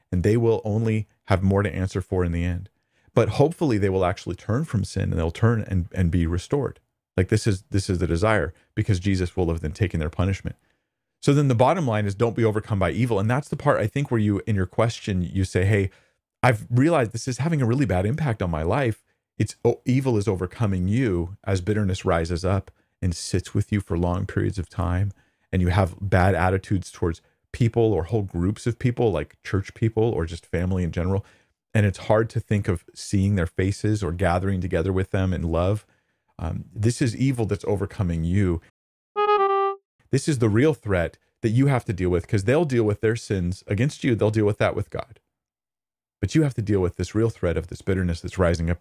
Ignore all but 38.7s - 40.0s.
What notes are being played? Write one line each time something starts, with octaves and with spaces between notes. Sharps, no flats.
G#4
G#4
G4
G4